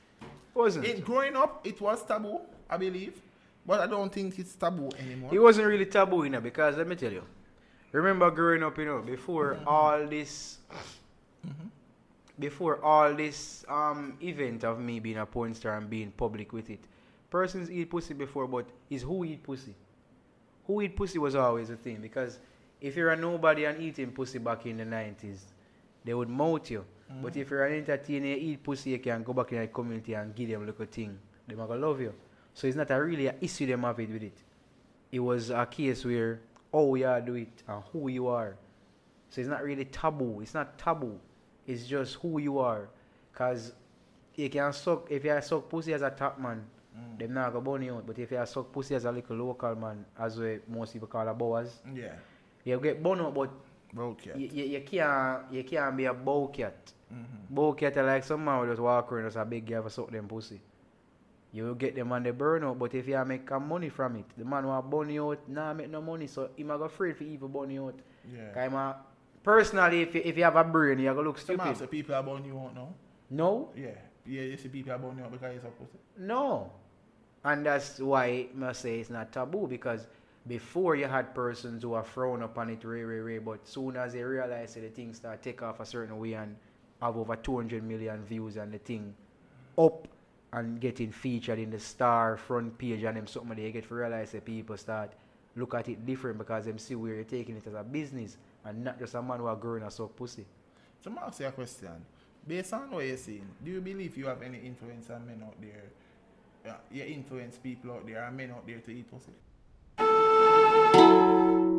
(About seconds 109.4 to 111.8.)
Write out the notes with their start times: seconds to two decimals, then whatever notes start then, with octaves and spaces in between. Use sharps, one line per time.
109.99 A4
110.94 F#3 E4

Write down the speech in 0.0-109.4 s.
It wasn't. It, growing up, it was taboo, I believe, but I don't think it's taboo anymore. It wasn't really taboo, you know, because let me tell you. Remember growing up, you know, before all this, before all this um event of me being a porn star and being public with it, persons eat pussy before, but is who eat pussy? Who eat pussy was always a thing because if you're a nobody and eating pussy back in the nineties, they would mount you. But if you're an entertainer, you eat pussy, you can go back in the community and give them a little thing. They might love you. So it's not a really a issue them have it with it. It was a case where oh, you are do it and who you are. So it's not really taboo. It's not taboo. It's just who you are. Cause you can suck if you suck pussy as a top man, them not go burn you out. But if you suck pussy as a little local man, as we most people call a boas, yeah, you get burn out, but okay. you, you, you can't you can't be a bow cat. Mhm. Bow cat are like some man will just walk around as a big guy for suck them pussy. You will get them on the burn out, but if you make some money from it, the man will burn you out, nah make no money, so he might go afraid for even burn you out. Yeah. Cause him a- personally, if you, if you have a brain, you go look Some man say stupid. people are born you won't know. No, Yeah, yeah, you see people are born you out because it's a pussy. no, and that's why I say it's not taboo because before you had persons who are frown upon it, ray, ray, ray, but soon as they realize that the thing start take off a certain way and have over 200 million views and the thing up and getting featured in the star front page and them something they get to realize that people start look at it different because them see where you're taking it as a business and not just a man who are growing a suck pussy. So I'm ask you a question. Based on what you're saying, do you believe you have any influence on men out there? Yeah, you influence people out there and men out there to eat pussy?